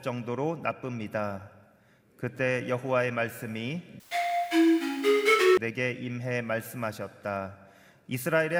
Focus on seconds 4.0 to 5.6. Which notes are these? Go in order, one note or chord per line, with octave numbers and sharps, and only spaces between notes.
F5
E4
C#4
G#4
A4
F#4